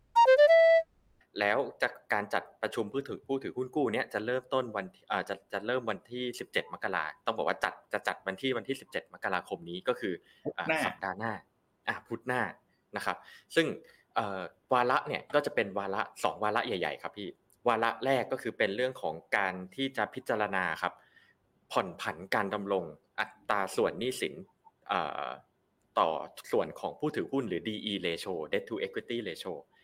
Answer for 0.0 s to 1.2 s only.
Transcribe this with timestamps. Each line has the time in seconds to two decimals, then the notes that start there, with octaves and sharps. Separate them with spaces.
0.16 A#5
0.27 C5
0.38 D5
0.48 E5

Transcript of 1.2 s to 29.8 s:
แล้วจากการจัดประชุมผู้ถือผู้ถือหุ้นกู้เนี้ยจะเริ่มต้นวันอ่าจะจะเริ่มวันที่ 17 มกราต้องบอกว่าจัดจะจัดวันที่วันที่ 17 มกราคมนี้ก็คือ สัปดาห์หน้าอ่าพุธหน้านะครับซึ่ง วาระเนี่ยก็จะเป็นวาระ 2 วาระใหญ่ ๆ ครับพี่ วาระแรกก็คือเป็นเรื่องของการที่จะพิจารณาครับผ่อนผันการดำรงอัตราส่วนหนี้สินต่อ ส่วนของผู้ถือหุ้นหรือ DE ratio debt to equity ratio